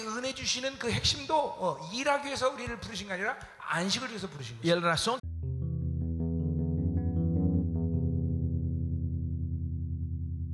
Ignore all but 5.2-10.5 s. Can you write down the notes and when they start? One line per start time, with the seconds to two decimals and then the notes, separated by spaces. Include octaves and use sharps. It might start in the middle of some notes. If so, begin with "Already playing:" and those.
5.23 E2
5.43 C3
5.62 E3
5.81 E2
6.01 E2
6.20 E2
6.40 D3
6.59 E2
6.78 F#2
6.97 B3
7.17 E3
7.36 F#2
7.55 E2
7.75 E2
7.94 C3